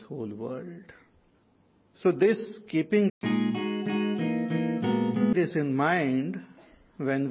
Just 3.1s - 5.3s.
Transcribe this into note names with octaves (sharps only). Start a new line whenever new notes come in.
A#2 G#3 D#4 G#4
G#3 D#4 F#4
G#3 D#4 F#4
E3 A#3 D#4
E3 A#3 D#4
A#2 G#3 B3 F#4 A#4
A#2 G#3 B3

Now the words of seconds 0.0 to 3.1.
whole world. So this, keeping